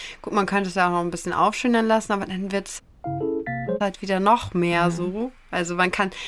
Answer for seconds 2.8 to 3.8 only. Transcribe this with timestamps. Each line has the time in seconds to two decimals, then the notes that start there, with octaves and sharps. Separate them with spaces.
3.04 G2 C#3 E4 F5
3.21 C#4 E4 G#4 A4
3.46 A#1 C3 A#3 F5 A6 B6
3.65 F3 F#3 G#3 G#4 C5 C#5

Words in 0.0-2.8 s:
gut, man könnte es ja auch noch ein bisschen aufschönern lassen, aber dann wird es